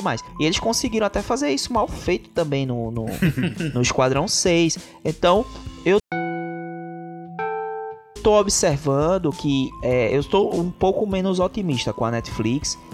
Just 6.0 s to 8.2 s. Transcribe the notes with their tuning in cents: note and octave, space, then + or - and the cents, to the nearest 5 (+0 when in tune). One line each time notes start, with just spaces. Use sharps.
E3 +40 F#5 +0
A4 +0 G5 +0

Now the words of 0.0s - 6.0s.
mais. E eles conseguiram até fazer isso mal feito também no, no, no Esquadrão 6. Então, eu